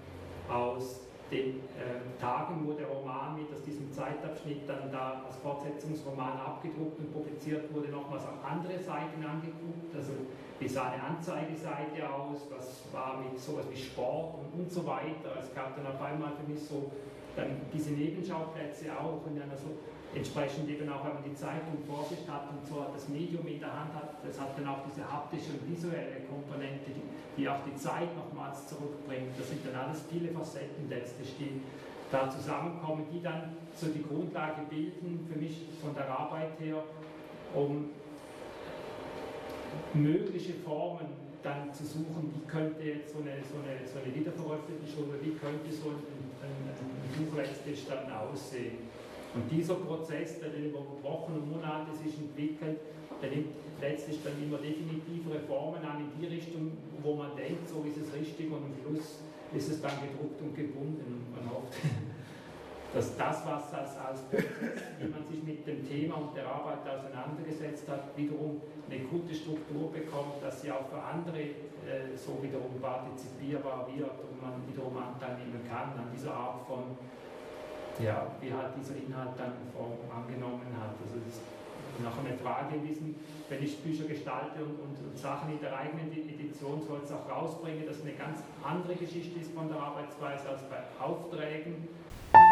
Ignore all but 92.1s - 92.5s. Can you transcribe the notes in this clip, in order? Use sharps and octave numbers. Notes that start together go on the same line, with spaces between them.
A5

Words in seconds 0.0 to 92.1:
aus den äh, Tagen, wo der Roman mit aus diesem Zeitabschnitt dann da als Fortsetzungsroman abgedruckt und publiziert wurde, nochmals auch andere Seiten angeguckt. Also wie sah eine Anzeigeseite aus, was war mit sowas wie Sport und, und so weiter. Es gab dann auf einmal für mich so dann diese Nebenschauplätze auch und dann also entsprechend eben auch, wenn man die Zeitung vor sich hat und so das Medium in der Hand hat, das hat dann auch diese haptische und visuelle Komponente, die, die auch die Zeit nochmals zurückbringt. Das sind dann alles viele Facetten letztlich, die da zusammenkommen, die dann so die Grundlage bilden, für mich von der Arbeit her, um mögliche Formen dann zu suchen, wie könnte jetzt so eine, so eine, so eine Wiederveröffentlichung oder wie könnte so ein, ein, ein Buch letztlich dann aussehen. Und dieser Prozess, der über Wochen und Monate sich entwickelt, der nimmt letztlich dann immer definitivere Formen an in die Richtung, wo man denkt, so ist es richtig und am Schluss ist es dann gedruckt und gebunden. Und man hofft, dass das, was als, als Prozess, wie man sich mit dem Thema und der Arbeit auseinandergesetzt hat, wiederum eine gute Struktur bekommt, dass sie auch für andere äh, so wiederum partizipierbar wird und man wiederum Anteil nehmen kann an dieser Art von ja, wie halt dieser Inhalt dann Form angenommen hat. Also das ist nachher eine Frage gewesen, wenn ich Bücher gestalte und, und, und Sachen in der eigenen Edition soll es auch rausbringen, dass eine ganz andere Geschichte ist von der Arbeitsweise als bei Aufträgen,